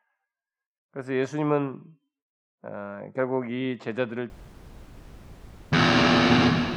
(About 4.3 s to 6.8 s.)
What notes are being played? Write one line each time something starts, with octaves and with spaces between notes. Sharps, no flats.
E2 A#2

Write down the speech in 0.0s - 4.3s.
그래서 예수님은 어, 결국 이 제자들을